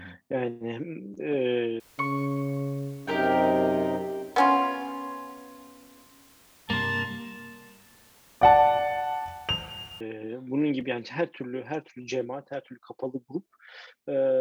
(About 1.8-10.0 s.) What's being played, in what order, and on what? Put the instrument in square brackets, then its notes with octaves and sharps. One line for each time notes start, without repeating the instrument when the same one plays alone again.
[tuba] C#3 [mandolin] C#6
[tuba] F#2 [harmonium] C3 D#4 [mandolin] G4 A#4 G5
[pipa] B3 C#4 F4
[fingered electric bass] G2 C3 [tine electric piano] G3 C6 [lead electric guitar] A#3 [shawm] A5
[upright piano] D5 F#5 A5
F7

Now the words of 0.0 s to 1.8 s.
Yani e,